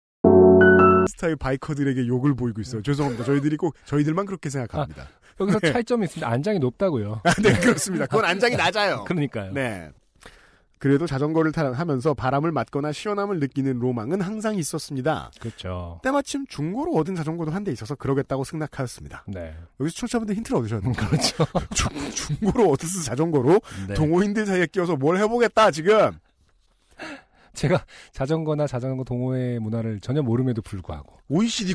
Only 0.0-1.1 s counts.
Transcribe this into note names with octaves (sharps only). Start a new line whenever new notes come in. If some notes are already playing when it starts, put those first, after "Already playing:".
F#2 F#3 A3
F#6
E6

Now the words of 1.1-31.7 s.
스타일 biker들에게 욕을 보이고 있어요. 죄송합니다. 저희들이 꼭 저희들만 그렇게 생각합니다. 여기서 네. 차이점이 있습니다. 안장이 높다고요. 아, 네, 그렇습니다. 그건 안장이 낮아요. 그러니까요. 네. 그래도 자전거를 타, 하면서 바람을 맞거나 시원함을 느끼는 로망은 항상 있었습니다. 그렇죠. 때마침 중고로 얻은 자전거도 한대 있어서 그러겠다고 생각하였습니다. 네. 여기서 청취자분들 힌트를 얻으셨는데 그렇죠. 중, 중고로 얻었을 자전거로 네. 동호인들 사이에 끼어서 뭘 해보겠다 지금. 제가 자전거나 자전거 동호회 문화를 전혀 모름에도 불구하고 OECD